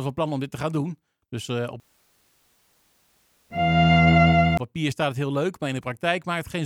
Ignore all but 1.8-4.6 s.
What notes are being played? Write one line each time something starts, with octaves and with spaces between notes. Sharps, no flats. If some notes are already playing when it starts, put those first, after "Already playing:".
E2 F5